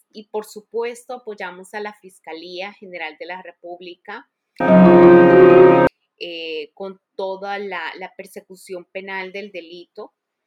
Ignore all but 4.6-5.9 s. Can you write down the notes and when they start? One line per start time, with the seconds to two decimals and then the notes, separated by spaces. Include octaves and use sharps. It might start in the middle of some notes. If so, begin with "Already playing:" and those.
Already playing: C#3 F3 C4 D#4
4.68 F#3
4.85 F4
5.03 F4
5.30 F#4
5.41 F4
5.50 F#4